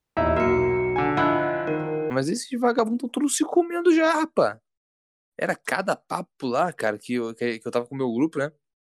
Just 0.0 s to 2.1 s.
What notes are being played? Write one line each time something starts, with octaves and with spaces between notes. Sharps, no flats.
D#1 E2 D#4 E4 E5
B1 A#3 F#4 E5 C#7 E7
D3 G#5
F3 D4 E4 D#5 F#5 F#6
D#3 A#4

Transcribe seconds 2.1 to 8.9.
Mas esses vagabundos estão todos se comendo já, rapaz. Era cada papo lá, cara, que eu, que, eu tava com o meu grupo, né?